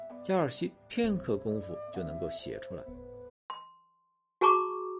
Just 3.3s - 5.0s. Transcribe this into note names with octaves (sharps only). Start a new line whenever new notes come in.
C6
F#4 G#4 A5 A#5 C#6 D6